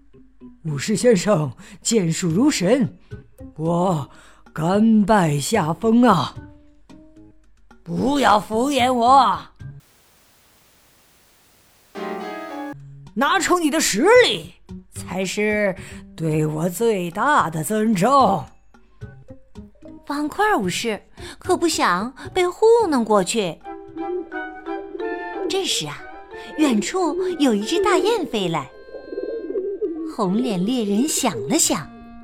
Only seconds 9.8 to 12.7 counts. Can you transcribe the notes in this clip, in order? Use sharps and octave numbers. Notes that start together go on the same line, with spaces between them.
F#3 G#3 A3 D#4 F4 G4
D#4 E4 G#4 F#5
D4 C#5 G#5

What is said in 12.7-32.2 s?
拿出你的实力。才是对我最大的尊重。方块武士可不想被糊弄过去。这时啊，远处有一只大雁飞来。红脸猎人想了想，